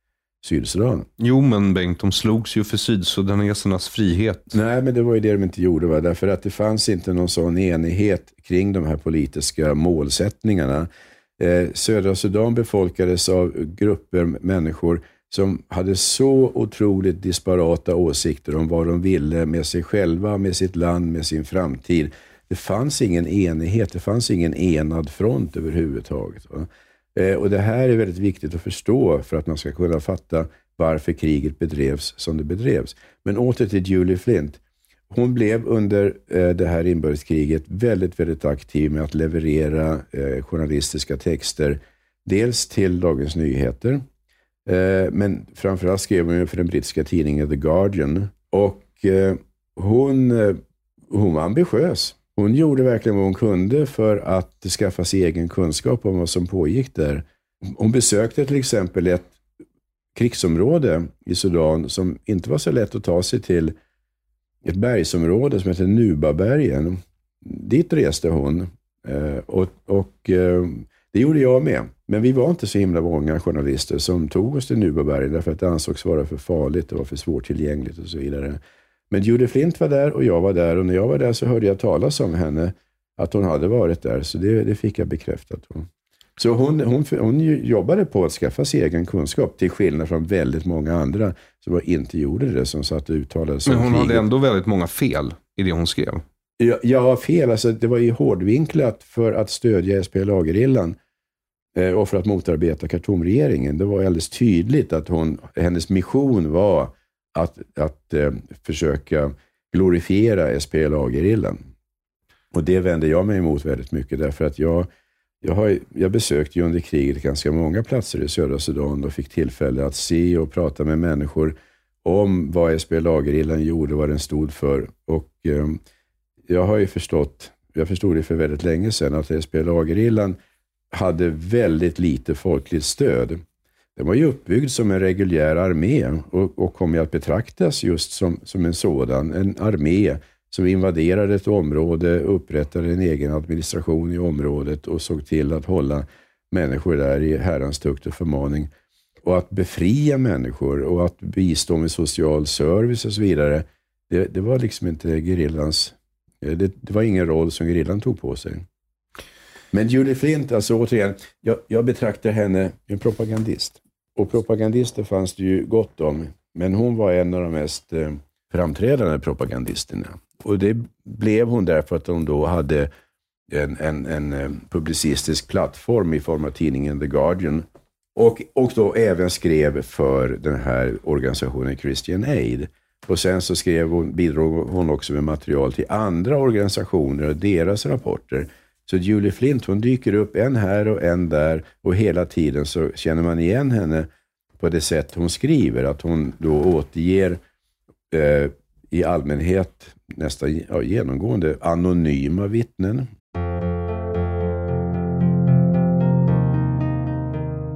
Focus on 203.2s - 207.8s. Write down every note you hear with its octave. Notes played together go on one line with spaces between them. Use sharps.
F2
F2
A3
F2
F3
C3
C3
F3
C3
C3
A#3
D#2
D#4
D#4
D#4
D#3